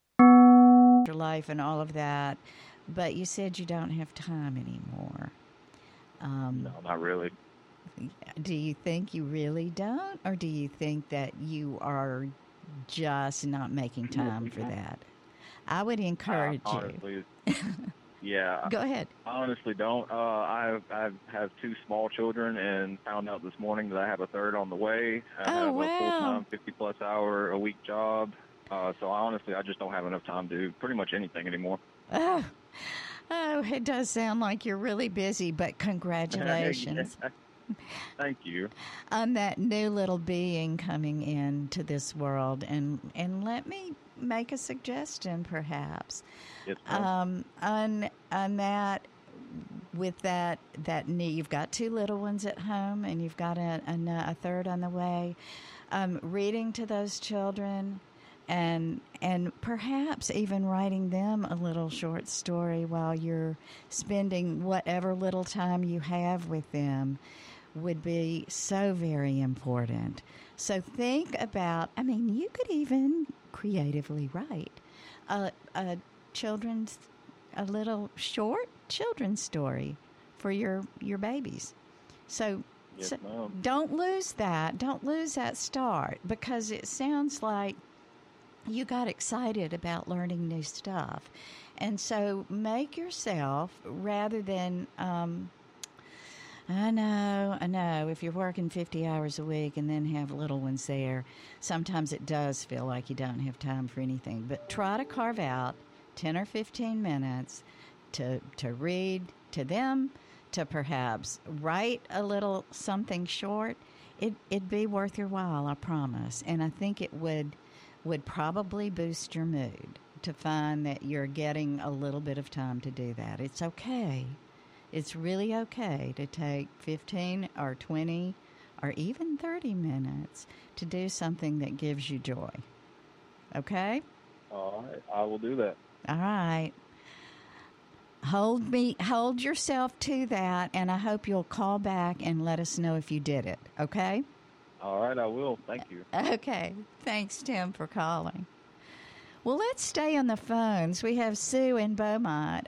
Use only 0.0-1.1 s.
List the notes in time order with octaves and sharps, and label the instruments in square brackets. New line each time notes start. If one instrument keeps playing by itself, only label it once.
[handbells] B3